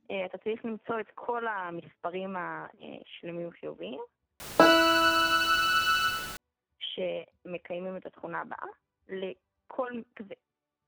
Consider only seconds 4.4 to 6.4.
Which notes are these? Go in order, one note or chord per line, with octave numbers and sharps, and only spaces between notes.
E4 E6 F#6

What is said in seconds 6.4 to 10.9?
שמקיימים את התכונה הבאה. לכל כזה,